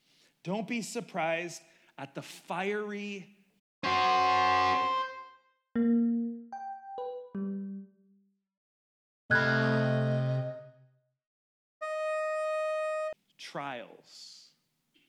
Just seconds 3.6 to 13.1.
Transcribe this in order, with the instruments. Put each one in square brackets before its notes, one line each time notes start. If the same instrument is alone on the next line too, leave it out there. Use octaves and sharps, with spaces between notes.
[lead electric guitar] C#4 F#4 [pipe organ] C5
[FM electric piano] A#3
G5
B4
G3
[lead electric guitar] C3 B5 [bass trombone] A3 [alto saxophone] D#5 [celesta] F6 F#6 G#6
[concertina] D#5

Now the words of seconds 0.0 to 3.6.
Don't be surprised at the fiery